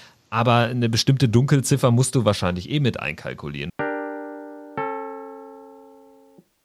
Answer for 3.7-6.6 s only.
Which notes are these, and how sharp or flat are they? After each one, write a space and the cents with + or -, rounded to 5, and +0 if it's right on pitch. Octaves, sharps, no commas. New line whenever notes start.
D4 +5 G4 +0 A#4 +0
C#4 -40 A4 +5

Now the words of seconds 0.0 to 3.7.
Aber eine bestimmte Dunkelziffer musst du wahrscheinlich eh mit einkalkulieren.